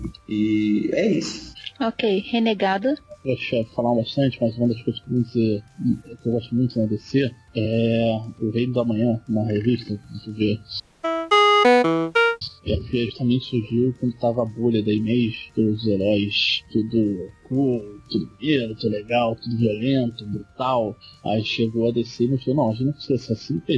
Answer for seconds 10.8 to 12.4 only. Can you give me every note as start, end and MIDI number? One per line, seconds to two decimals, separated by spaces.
11.04 11.23 64
11.31 11.60 68
11.65 11.82 59
11.84 12.05 52
12.15 12.30 70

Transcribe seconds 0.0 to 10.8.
E é isso. Ok, Renegado. Poxa, falar bastante, mas uma das coisas que eu, que eu gosto muito na DC é o Reino da Manhã, uma revista que vê.